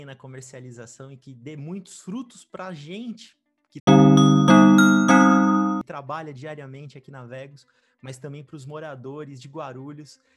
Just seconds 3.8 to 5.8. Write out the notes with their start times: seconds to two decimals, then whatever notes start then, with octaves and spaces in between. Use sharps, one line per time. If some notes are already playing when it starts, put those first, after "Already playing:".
3.87 D3 G3 C4 D#4 D#6
4.17 D#6
4.48 G3 B3 D#4 D#6
4.78 F6
5.08 G3 C4 D#4 D#6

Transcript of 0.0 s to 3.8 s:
na comercialização e que dê muitos frutos para a gente, que